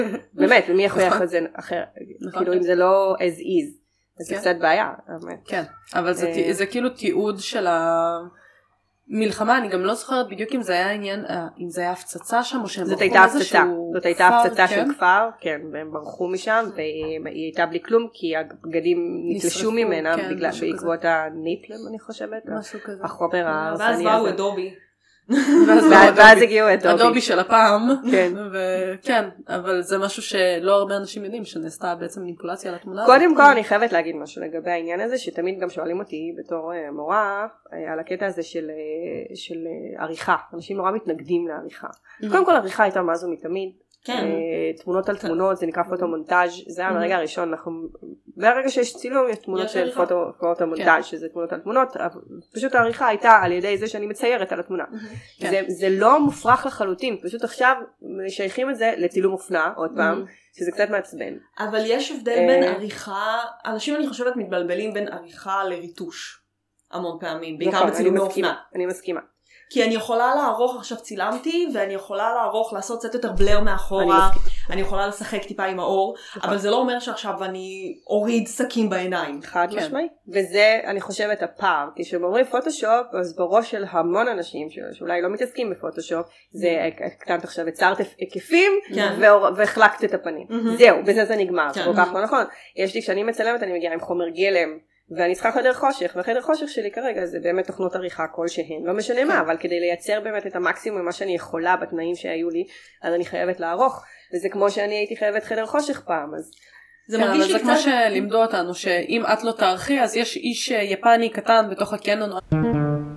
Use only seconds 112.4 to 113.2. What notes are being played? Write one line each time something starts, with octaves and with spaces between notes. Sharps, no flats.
D#3
A#3
D3